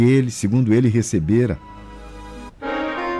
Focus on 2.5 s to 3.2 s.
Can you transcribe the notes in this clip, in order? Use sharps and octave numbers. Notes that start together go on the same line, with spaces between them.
C4 C#4 D#4 A#4 C#5
F4